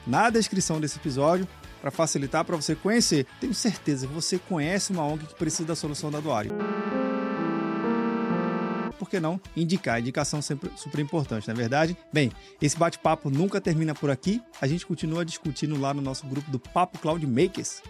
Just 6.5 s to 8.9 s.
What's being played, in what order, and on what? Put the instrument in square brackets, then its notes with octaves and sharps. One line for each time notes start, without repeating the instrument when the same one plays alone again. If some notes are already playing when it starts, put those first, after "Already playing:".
Already playing: [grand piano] F3 G#3
[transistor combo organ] G3 A3
[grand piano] C4
E3
A#3
F3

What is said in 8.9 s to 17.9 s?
Por que não indicar? Indicação sempre super importante, não é verdade? Bem, esse bate-papo nunca termina por aqui. A gente continua discutindo lá no nosso grupo do Papo Cloud Makers.